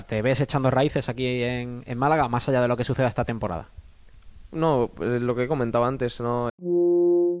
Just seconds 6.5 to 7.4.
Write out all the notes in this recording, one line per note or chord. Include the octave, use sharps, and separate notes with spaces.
F3